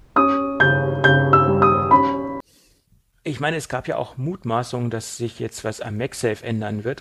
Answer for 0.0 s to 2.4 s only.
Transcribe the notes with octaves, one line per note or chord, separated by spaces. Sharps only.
C#4 D#6
C#3 G6
C#3 G6
E6
G3
D#6
C#4 B5